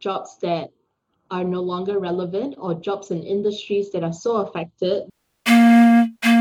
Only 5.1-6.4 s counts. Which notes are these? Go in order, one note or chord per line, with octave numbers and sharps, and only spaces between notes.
A#3
A#3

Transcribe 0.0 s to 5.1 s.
jobs that are no longer relevant or jobs in industries that are so affected